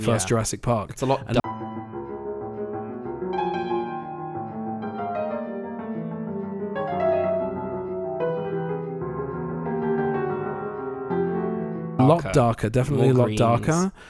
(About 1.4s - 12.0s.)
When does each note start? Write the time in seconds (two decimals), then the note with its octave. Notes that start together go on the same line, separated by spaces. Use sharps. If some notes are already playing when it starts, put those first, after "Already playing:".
1.44 A2 B5
1.60 A2
1.76 A2
1.93 C#2
2.09 G#3
2.25 G#3
2.41 A2
2.57 G#3
2.73 A2
2.89 B2
3.05 C#2
3.22 F#3
3.33 G5
3.37 F3 G#5
3.54 A#2 G5
3.69 A#2 G#5
3.85 D#3
4.02 D#3
4.18 D#3
4.35 A2
4.50 A3
4.67 A2
4.82 G#2 G5
4.98 G#2 F5
5.15 A3 D#5
5.30 A#3 D5
5.47 G3
5.63 A#3
5.79 A3
5.95 E3
6.11 A3
6.27 G2
6.43 G2
6.60 G#3
6.75 D#3 C#5
6.87 F5
6.92 F#2
7.00 E5
7.08 F#3 D#5
7.24 F#3 E5
7.40 C2
7.56 C2
7.72 F#3
7.89 F#3
8.04 D#3
8.20 E3 B4
8.37 G#2
8.45 G4
8.52 E3
8.68 C3 G#4
8.85 C3
9.01 D2
9.18 C#3
9.33 E2
9.50 E2
9.65 A#3 G4
9.81 D#2 G4
9.98 D3 G4
10.14 D#3 F#4
10.30 G#2
10.46 G#2
10.62 G#3
10.78 C3
10.94 C3
11.10 F2 G4
11.27 A3
11.35 F#4
11.42 A3
11.58 E3
11.75 E3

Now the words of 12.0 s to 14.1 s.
a lot darker, definitely More a lot greens. darker.